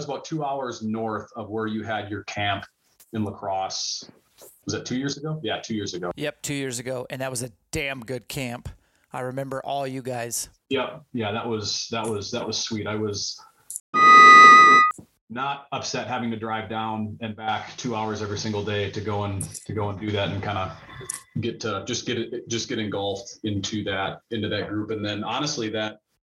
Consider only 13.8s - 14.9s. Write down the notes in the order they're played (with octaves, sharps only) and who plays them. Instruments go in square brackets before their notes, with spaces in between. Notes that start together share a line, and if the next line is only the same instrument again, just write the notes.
[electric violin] D#6 B6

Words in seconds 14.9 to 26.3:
not upset having to drive down and back two hours every single day to go and to go and do that and kind of get to just get it just get engulfed into that into that group. And then honestly that